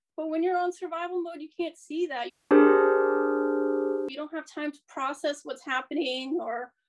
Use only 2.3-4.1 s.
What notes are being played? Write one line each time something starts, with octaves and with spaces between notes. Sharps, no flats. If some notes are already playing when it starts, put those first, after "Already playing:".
D4 G4 G#4 A#4 C5